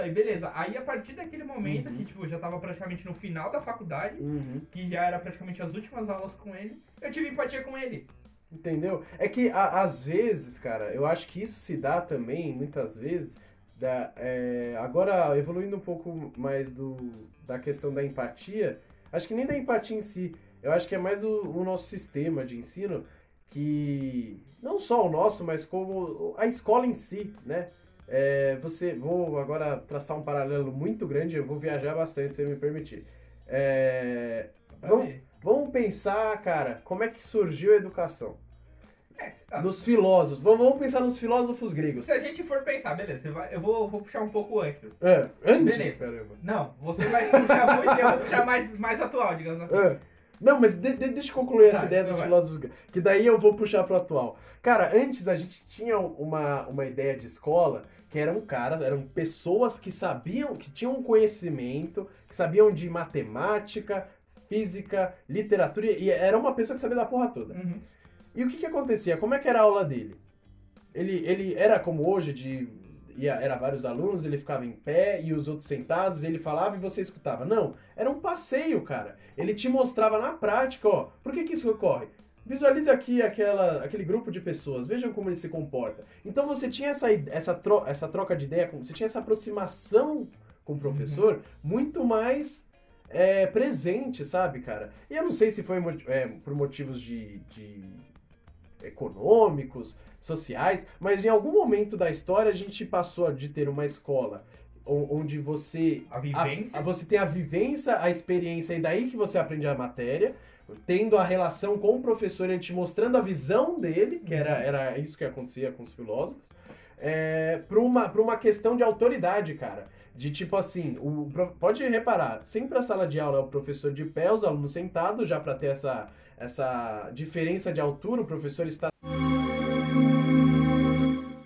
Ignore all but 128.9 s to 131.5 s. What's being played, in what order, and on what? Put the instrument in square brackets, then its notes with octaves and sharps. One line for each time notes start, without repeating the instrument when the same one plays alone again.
[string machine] D#2 C4 C#6